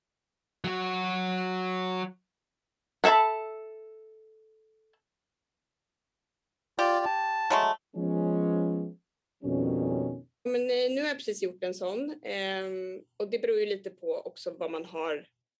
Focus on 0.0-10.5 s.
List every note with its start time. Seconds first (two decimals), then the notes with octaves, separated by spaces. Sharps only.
0.64 F#3 F#4
3.04 B3 A4 E5 A5 B5
6.79 F4 G4 D5
7.05 A5
7.50 F#3 G#3 A3
7.96 F3 G#3 B3 C#4
9.44 F2 B2 D#3 G3 C#4